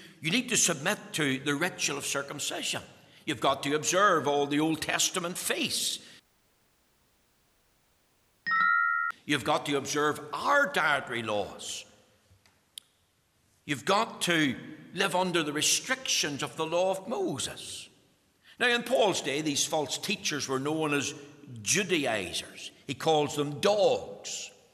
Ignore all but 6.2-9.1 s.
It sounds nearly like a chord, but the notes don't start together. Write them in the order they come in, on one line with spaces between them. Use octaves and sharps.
A#6 E6 B6 F6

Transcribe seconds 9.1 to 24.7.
You've got to observe our dietary laws. You've got to live under the restrictions of the law of Moses. Now, in Paul's day, these false teachers were known as Judaizers. He calls them dogs.